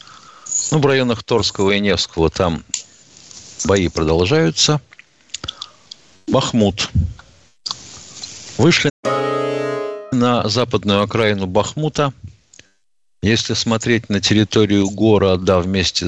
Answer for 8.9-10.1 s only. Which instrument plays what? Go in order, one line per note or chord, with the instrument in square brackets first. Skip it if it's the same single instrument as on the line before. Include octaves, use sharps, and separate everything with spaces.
[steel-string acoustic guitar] C3 C#5 [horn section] G#3 [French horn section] D4 A4 [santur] D#5 E5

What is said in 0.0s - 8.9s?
Ну, в районах Торского и Невского там бои продолжаются. Бахмут. Вышли